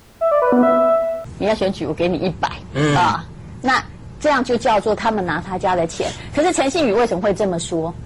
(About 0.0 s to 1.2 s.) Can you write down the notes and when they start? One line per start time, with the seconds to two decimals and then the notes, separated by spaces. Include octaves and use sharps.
0.21 E5
0.31 D5
0.42 B4
0.52 B3
0.63 E5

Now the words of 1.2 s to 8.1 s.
你要选举，我给你一百啊，那这样就叫做他们拿他家的钱。可是陈信宇为什么会这么说？